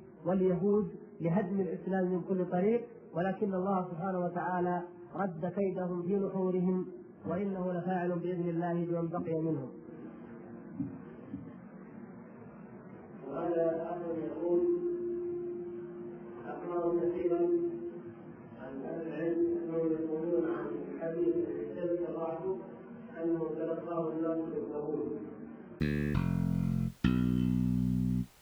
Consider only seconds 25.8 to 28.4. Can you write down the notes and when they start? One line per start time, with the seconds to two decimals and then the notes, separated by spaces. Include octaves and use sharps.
25.81 D2
26.14 F1
27.04 B1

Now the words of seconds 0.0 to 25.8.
واليهود لهدم الإسلام من كل طريق ولكن الله سبحانه وتعالى رد كيدهم في نحورهم وإنه لفاعل بإذن الله بمن بقي منهم. وهذا اخر يقول اخبر كثيرا عن أهل العلم حديث الشرك الرعد أنه تلقاه الناس بالقبول.